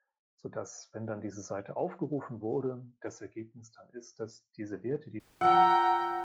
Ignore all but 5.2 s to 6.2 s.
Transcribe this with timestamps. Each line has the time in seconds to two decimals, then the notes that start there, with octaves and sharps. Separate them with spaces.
5.41 F3 F#5 G5 A#5 E6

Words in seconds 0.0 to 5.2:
sodass, wenn dann diese Seite aufgerufen wurde, das Ergebnis dann ist, dass diese Werte, die